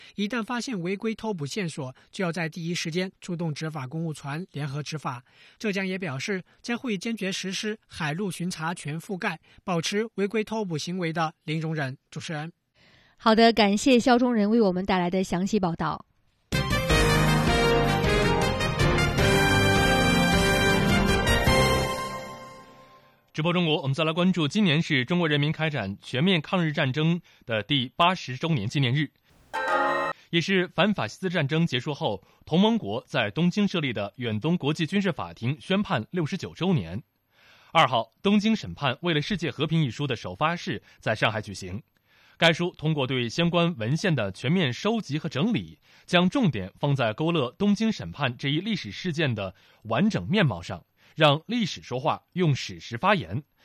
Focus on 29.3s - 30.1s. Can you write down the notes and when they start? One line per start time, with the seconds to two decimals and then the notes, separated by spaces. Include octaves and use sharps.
29.54 C4 A4 G5
29.68 F3 A3 C#4 D#5
29.83 D#3 C6 E6